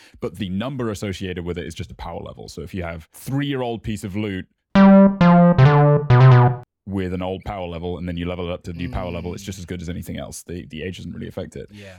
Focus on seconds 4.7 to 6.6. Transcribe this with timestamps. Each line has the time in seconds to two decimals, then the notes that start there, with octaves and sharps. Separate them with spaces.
4.75 G3
5.21 F3
5.58 C3
5.65 D3
6.10 B2
6.20 C3
6.31 B2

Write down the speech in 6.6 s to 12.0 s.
with an old power level and then you level it up to the new mm. power level, it's just as good as anything else. The the age doesn't really affect it. Yeah.